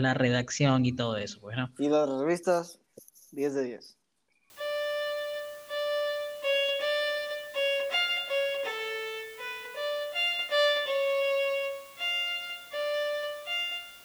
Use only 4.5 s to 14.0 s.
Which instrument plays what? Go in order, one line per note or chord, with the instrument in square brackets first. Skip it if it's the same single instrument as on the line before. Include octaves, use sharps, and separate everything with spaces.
[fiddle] D5
D5
C#5
D5
C#5
F5
C#5
A4
B4
D5
F5
D5
C#5
F5
D5
F5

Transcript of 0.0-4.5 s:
la redacción y todo eso, pues, ¿no? Y las revistas, 10 de 10.